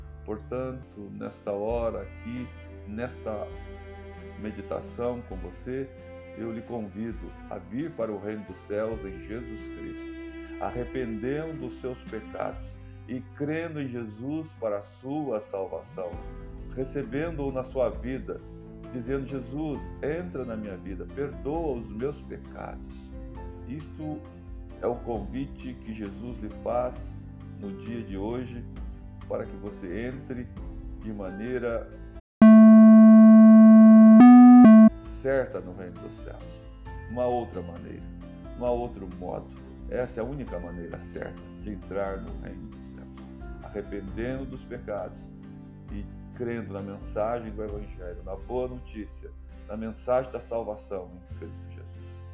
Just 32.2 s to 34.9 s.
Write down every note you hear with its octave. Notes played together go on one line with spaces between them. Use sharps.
A3
B3
A3